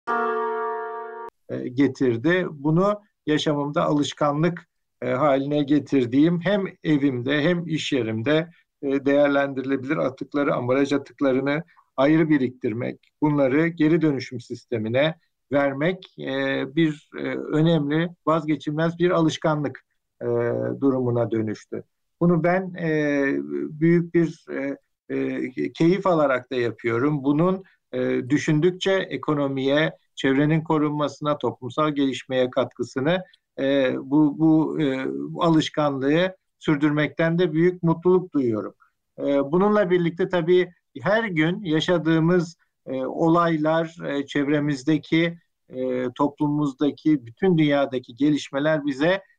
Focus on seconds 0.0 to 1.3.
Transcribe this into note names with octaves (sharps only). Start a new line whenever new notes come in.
A#3 F#4 A4 A#5